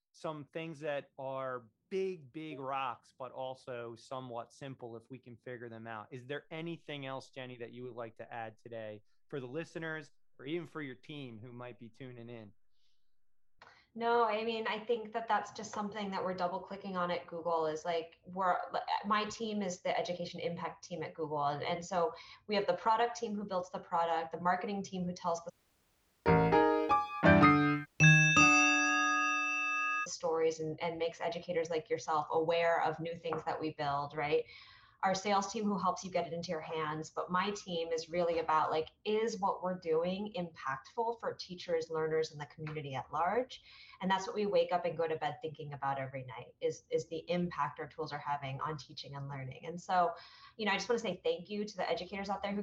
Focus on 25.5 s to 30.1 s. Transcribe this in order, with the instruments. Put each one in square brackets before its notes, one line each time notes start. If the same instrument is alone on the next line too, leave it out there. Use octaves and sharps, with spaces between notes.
[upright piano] A1 A#4
D#4 G#4 A#4
G#5 D6
E2 G2 E4 D5 G6 D7
D3 D#6 C7
[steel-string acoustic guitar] D#3 [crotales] G#6 E7
[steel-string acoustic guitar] D4 F#5 [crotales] D#6 E7